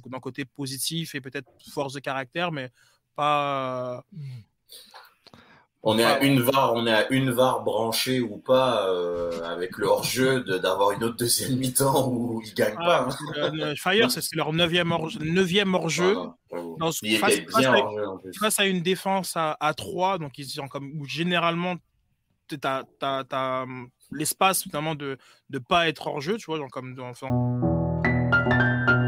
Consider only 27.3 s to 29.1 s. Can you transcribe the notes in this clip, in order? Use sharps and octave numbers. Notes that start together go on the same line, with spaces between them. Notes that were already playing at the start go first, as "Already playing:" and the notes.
Already playing: B2
E2
B2 B6
F6
B2
A6
G6
B2 F6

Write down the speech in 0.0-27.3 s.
dans côté positif et peut-être force de caractère, mais pas. On est à une var, on est à une var branchée ou pas euh, avec le hors-jeu d'avoir une autre deuxième mi-temps où ils gagnent pas. Hein. Fire, c'est leur neuvième hors-jeu. Neuvième hors-jeu. face, à une défense à, à 3, donc ils sont comme où généralement t'as as, l'espace finalement de ne pas être hors jeu, tu vois, comme dans,